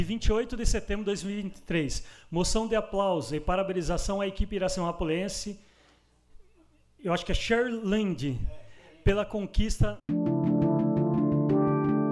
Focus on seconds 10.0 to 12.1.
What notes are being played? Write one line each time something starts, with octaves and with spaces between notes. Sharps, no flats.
F3 A3 D4
C#3 E4
F3 A3 D4
D3 E4
A3 D4
D3 F4
A3 D4
D3
A3 D4 G4
D3
A3 D4